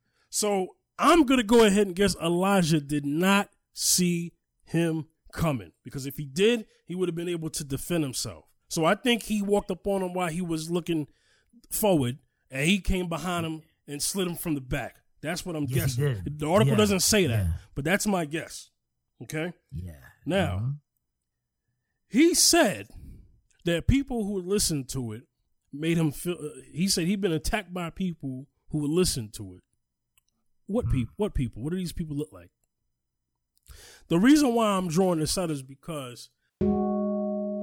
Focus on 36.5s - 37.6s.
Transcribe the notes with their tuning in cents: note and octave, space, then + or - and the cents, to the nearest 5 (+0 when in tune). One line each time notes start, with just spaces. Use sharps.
G#3 -15 F#4 +0